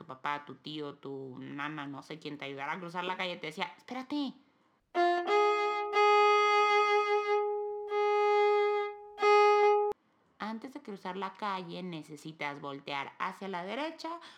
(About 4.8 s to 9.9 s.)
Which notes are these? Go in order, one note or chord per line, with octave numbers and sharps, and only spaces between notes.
F4
G#4
G#4
G#4
G#4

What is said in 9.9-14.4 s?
antes de cruzar la calle necesitas voltear hacia la derecha